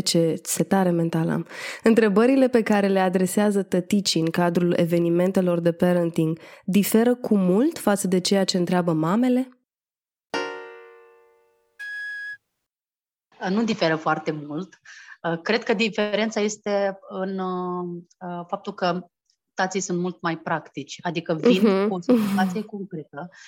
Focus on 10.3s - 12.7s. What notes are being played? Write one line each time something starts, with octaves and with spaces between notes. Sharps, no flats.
D4 F#4 A#4 C5
G#6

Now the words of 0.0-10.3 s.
ce setare mentală am. Întrebările pe care le adresează tăticii în cadrul evenimentelor de parenting diferă cu mult față de ceea ce întreabă mamele?